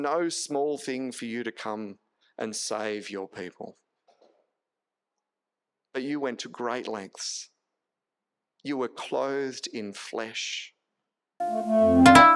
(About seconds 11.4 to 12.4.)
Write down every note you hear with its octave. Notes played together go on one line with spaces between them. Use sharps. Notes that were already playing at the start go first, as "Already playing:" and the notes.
Already playing: F4
A3
A3
F2
C4
F4
E4